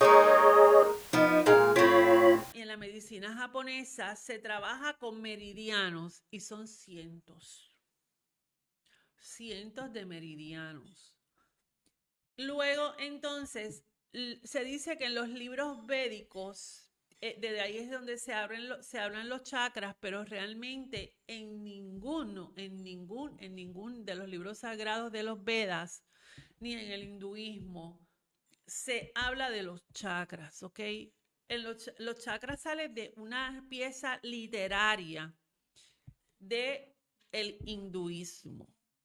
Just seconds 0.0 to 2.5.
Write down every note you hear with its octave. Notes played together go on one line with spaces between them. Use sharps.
G#3 A#3 D#4 G#4 C#5 D#5
F3 B3 D#4
A#2 G#3 F5
A2 C4 F4 C#5 B5